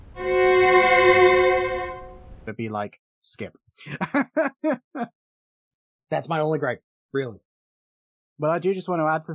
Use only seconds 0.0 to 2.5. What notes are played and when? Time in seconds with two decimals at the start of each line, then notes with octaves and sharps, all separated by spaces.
0.18 F#4 C5